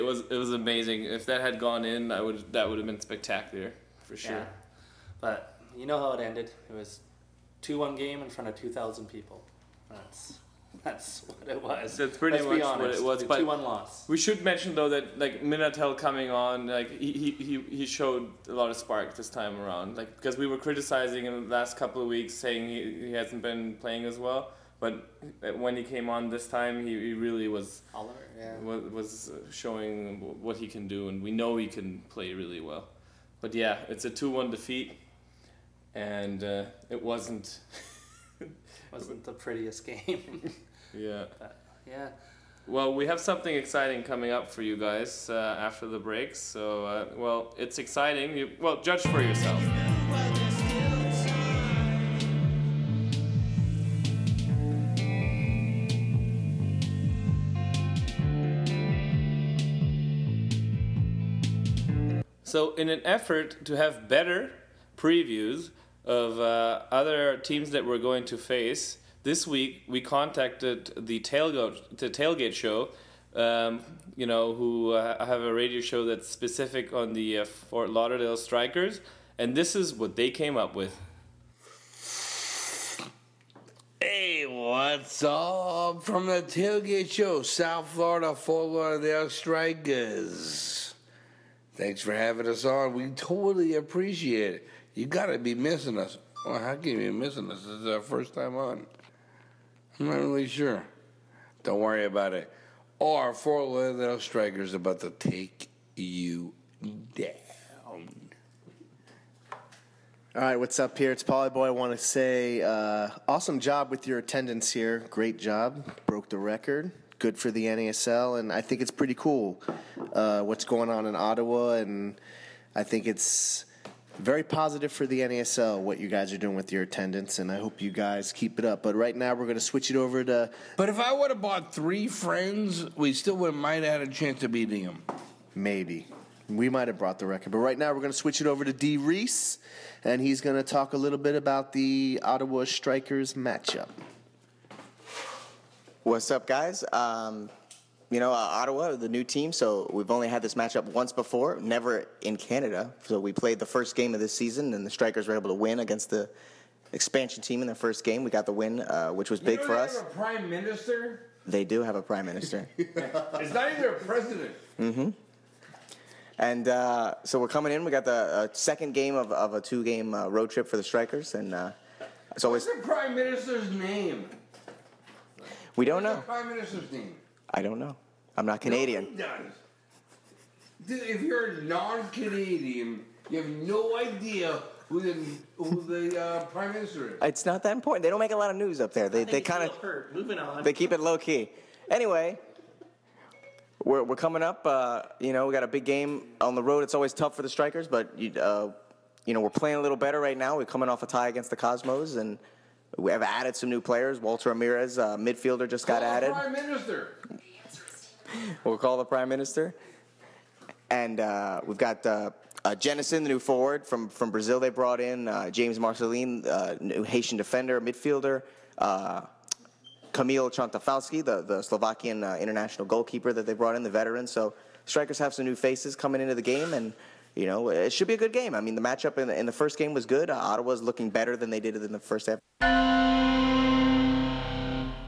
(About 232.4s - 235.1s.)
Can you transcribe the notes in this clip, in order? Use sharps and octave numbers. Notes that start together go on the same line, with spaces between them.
D#1 C3 C4 B4 F5 F#6 A6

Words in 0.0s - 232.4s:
it was it was amazing. If that had gone in, I would that would have been spectacular for sure. Yeah. But you know how it ended. It was two-one game in front of two thousand people. That's that's what it was. That's pretty Let's much be what it was, but- two-one loss. We should mention though that like Minatel coming on, like he, he, he, he showed a lot of spark this time around. Like because we were criticizing him the last couple of weeks, saying he, he hasn't been playing as well. But when he came on this time, he, he really was Oliver. Yeah. was, was showing what he can do, and we know he can play really well. But yeah, it's a two-one defeat, and uh, it wasn't. Wasn't the prettiest game. yeah. but yeah. Well, we have something exciting coming up for you guys uh, after the break. So, uh, well, it's exciting. You, well, judge for yourself. While there's still time. So, in an effort to have better previews of uh, other teams that we're going to face, this week we contacted the tailgate the tailgate show. Um, you know, who uh, have a radio show that's specific on the uh, Fort Lauderdale Strikers, and this is what they came up with. Hey, what's up from the Tailgate Show, South Florida, Fort Lauderdale Strikers? Thanks for having us on. We totally appreciate it. You gotta be missing us. Well, how can you be missing us? This is our first time on. I'm not really sure. Don't worry about it. Our Fort Lauderdale Strikers about to take you down. All right, what's up here? It's Polyboy. I want to say uh, awesome job with your attendance here. Great job. Broke the record. Good for the NASL. And I think it's pretty cool uh, what's going on in Ottawa. And I think it's very positive for the NASL what you guys are doing with your attendance. And I hope you guys keep it up. But right now, we're going to switch it over to But if I would have bought three friends, we still would might have had a chance of beating them. maybe. We might have brought the record. But right now, we're going to switch it over to D. Reese. And he's going to talk a little bit about the Ottawa Strikers matchup. What's up, guys? Um, you know, uh, Ottawa, the new team, so we've only had this matchup once before, never in Canada. So we played the first game of this season, and the Strikers were able to win against the expansion team in their first game. We got the win, uh, which was big you know for they us. Have a prime minister. They do have a prime minister. It's not even a president. Mm-hmm. And uh, so we're coming in. We got the uh, second game of, of a two game uh, road trip for the Strikers, and uh, it's always, What's the prime minister's name? we don't What's know. the prime minister's name? I don't know. I'm not Canadian. Nobody does. Dude, if you're non-Canadian, you have no idea who the who the uh, prime minister is. It's not that important. They don't make a lot of news up there. They, they kind of. moving on. they keep it low key. Anyway, we're, we're coming up. Uh, you know, we got a big game on the road. It's always tough for the strikers, but you, uh, you know, we're playing a little better right now. We're coming off a tie against the Cosmos, and we have added some new players. Walter Ramirez, uh, midfielder, just got Call the added. Prime minister. We'll call the prime minister. And uh, we've got uh, uh, Jennison, the new forward from, from Brazil. They brought in uh, James Marcelin, uh, new Haitian defender, midfielder. Uh, Kamil Contofalsky, the, the Slovakian uh, international goalkeeper that they brought in, the veteran. So strikers have some new faces coming into the game, and you know it should be a good game. I mean, the matchup in the, in the first game was good. Uh, Ottawa's looking better than they did in the first half of